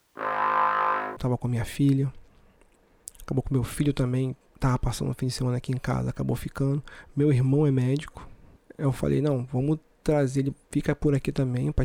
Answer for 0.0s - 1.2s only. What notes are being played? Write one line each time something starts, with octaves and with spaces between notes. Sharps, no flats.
G#1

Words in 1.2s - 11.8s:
tava com a minha filha. Acabou com meu filho também, tava passando o fim de semana aqui em casa, acabou ficando. Meu irmão é médico. Eu falei, não, vamos trazer ele, fica por aqui também, para